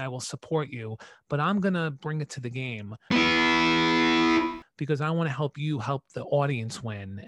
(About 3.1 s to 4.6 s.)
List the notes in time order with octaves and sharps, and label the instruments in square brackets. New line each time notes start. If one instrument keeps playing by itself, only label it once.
[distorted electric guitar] B3 E4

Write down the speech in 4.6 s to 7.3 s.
because I want to help you help the audience win.